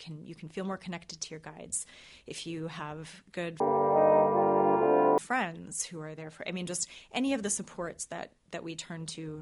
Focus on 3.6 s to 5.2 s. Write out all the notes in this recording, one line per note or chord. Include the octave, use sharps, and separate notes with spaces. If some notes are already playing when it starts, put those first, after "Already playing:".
Already playing: G2 D3 G3 A#3
D#4
F4
D2 D3 G3 C4